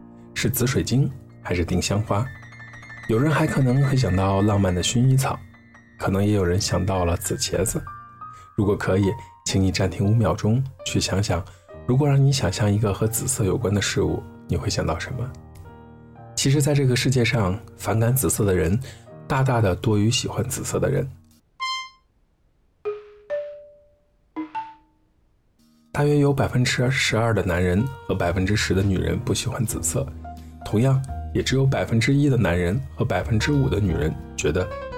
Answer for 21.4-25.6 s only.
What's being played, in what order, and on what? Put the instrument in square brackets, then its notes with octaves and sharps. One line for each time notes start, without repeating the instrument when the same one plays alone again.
[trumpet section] C6
[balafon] G#4
D5
D#4
A5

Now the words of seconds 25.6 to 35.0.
大约有百分之十二的男人和百分之十的女人不喜欢紫色，同样，也只有百分之一的男人和百分之五的女人觉得